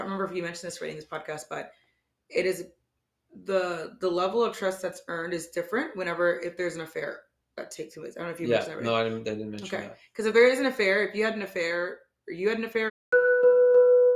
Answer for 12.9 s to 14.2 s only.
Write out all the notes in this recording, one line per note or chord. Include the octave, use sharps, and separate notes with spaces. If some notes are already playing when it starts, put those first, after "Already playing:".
B4 F#6
B4
B4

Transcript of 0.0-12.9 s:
don't remember if you mentioned this in this podcast, but it is the the level of trust that's earned is different whenever if there's an affair that takes place. I don't know if you yeah, mentioned that right. no, I didn't, I didn't mention Okay. that. Because if there is an affair, if you had an affair, or you had an affair,